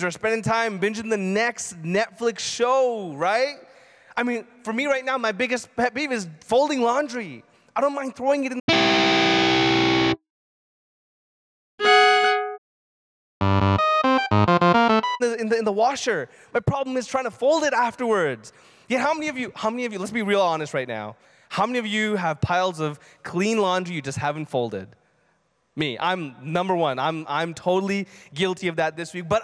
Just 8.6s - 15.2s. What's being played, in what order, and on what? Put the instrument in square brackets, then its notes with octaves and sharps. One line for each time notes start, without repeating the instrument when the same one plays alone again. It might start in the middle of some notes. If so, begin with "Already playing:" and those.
[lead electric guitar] E4 G4
[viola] G#4 F#5
[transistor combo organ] G2
G2
D#5
C4
G5
G#2
F3
F3
A#3
A3
B5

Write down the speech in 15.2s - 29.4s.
the, in the, in the washer. My problem is trying to fold it afterwards. Yet, how many of you, how many of you, let's be real honest right now, How many of you have piles of clean laundry you just haven't folded? Me, I'm number one. I'm, I'm totally guilty of that this week, but